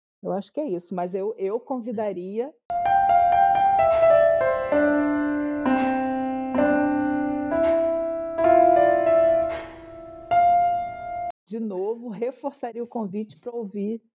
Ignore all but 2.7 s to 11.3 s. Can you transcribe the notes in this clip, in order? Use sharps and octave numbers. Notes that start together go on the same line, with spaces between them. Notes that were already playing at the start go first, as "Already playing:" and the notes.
Already playing: F5
G5
F5
G5
G5
E5
E5
D5
C5
D4
C4
C4
D4
E4
E4
F4
D5
E5
F5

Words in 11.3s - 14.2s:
de novo, reforçaria o convite para ouvir